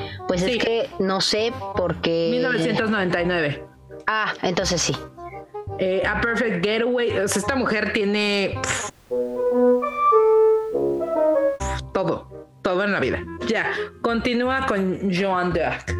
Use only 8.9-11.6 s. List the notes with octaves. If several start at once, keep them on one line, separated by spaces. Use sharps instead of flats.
B2
B4
B3
D6
A4
C#2
E5
D#4
C#5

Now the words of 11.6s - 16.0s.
todo, todo en la vida. Ya, continúa con Joan Arc.